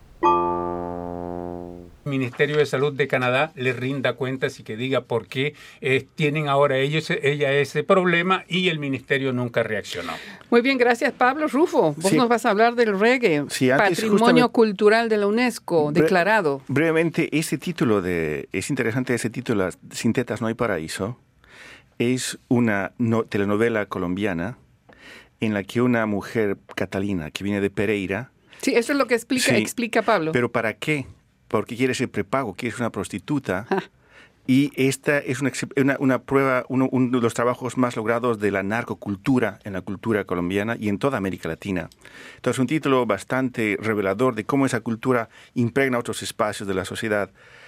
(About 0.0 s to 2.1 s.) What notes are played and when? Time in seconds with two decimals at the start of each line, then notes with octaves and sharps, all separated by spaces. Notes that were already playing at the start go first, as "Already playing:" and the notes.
0.23 F2 F4 A5 D6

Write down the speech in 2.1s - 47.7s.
Ministerio de Salud de Canadá les rinda cuentas y que diga por qué eh, tienen ahora ellos, ella ese problema y el ministerio nunca reaccionó. Muy bien, gracias Pablo Rufo. Vos nos vas a hablar del reggae, patrimonio cultural de la UNESCO, declarado. Brevemente, ese título de, es interesante ese título, Sin tetas no hay paraíso, es una telenovela colombiana en la que una mujer catalina que viene de Pereira, Sí, eso es lo que explica, explica Pablo. Pero ¿para qué? Porque quiere ser prepago, quiere ser una prostituta. Y esta es una, una, prueba, uno, de los trabajos más logrados de la narcocultura en la cultura colombiana y en toda América Latina. Entonces, un título bastante revelador de cómo esa cultura impregna otros espacios de la sociedad.